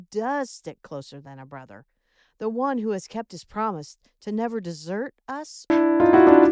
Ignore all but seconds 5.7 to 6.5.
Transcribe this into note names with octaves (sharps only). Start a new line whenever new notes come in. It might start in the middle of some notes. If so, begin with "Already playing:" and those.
Already playing: D4 E4
D#4 F4
E4 F#4
D4 E4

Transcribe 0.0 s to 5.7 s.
does stick closer than a brother the one who has kept his promise to never desert us